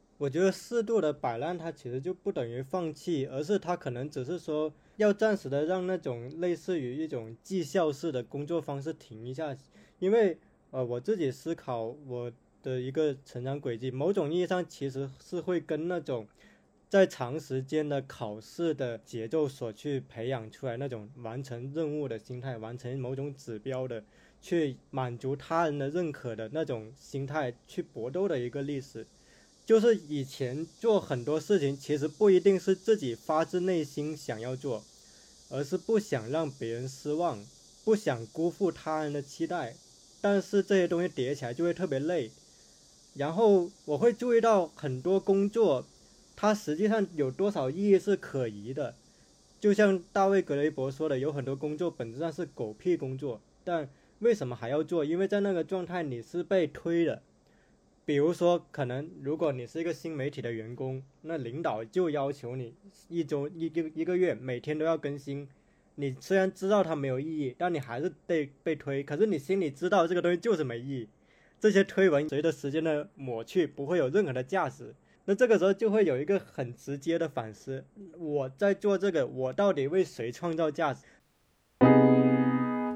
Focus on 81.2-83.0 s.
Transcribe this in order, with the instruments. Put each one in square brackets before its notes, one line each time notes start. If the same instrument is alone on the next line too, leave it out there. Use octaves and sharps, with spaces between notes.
[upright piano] C3 [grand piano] B3 D#4 G#4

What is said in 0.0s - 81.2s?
我觉得适度的摆烂，它其实就不等于放弃，而是它可能只是说要暂时的让那种类似于一种绩效式的工作方式停一下。因为呃，我自己思考，我的一个成长轨迹，某种意义上其实是会跟那种在长时间的考试的节奏所去培养出来那种完成任务的心态，完成某种指标的，去满足他人的认可的那种心态去搏斗的一个历史。就是以前做很多事情，其实不一定是自己发自内心想要做，而是不想让别人失望，不想辜负他人的期待。但是这些东西叠起来就会特别累。然后我会注意到很多工作，它实际上有多少意义是可疑的。就像大卫·格雷伯说的，有很多工作本质上是狗屁工作，但为什么还要做？因为在那个状态你是被推的。比如说，可能如果你是一个新媒体的员工，那领导就要求你一周一个一个月每天都要更新。你虽然知道它没有意义，但你还是被被推。可是你心里知道这个东西就是没意义。这些推文随着时间的抹去，不会有任何的价值。那这个时候就会有一个很直接的反思：我在做这个，我到底为谁创造价值？